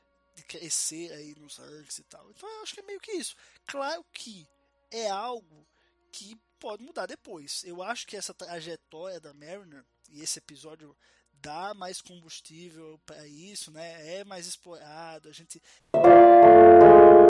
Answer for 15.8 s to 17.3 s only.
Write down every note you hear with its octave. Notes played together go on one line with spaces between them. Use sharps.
E5
F4 D5 F5
A3
G#3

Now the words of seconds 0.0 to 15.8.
crescer aí nos ranks e tal. Então eu acho que é meio que isso. Claro que é algo que pode mudar depois. Eu acho que essa trajetória da Mariner e esse episódio dá mais combustível para isso, né? É mais explorado, a gente